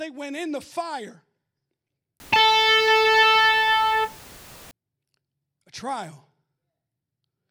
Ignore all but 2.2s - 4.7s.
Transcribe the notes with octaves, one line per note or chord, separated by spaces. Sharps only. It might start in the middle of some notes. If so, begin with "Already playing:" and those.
A4 A5